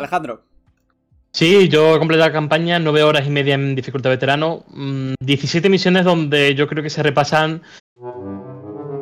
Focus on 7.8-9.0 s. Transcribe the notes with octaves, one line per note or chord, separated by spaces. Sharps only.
B2
G2
C3
G#2
D3
C#3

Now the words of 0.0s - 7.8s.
Alejandro. Sí, yo completé la campaña, nueve horas y media en dificultad veterano, 17 misiones donde yo creo que se repasan